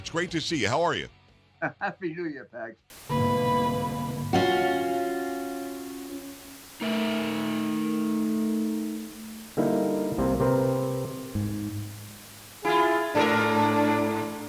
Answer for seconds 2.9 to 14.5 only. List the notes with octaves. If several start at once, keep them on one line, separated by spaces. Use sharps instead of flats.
C2 G#2 B2 D3 A#3 B4
C#4 F4 F#4
A3 D#4 A#4 E5
D3 G3 A#3 D#4 E4
C2 C3 A#3 C4
C3 C4 A#4 B4
G#2
E4 F4 G#4
G#2 D4 A4 A#4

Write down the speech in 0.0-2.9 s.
It's great to see you. How are you? Happy New Year, Pags.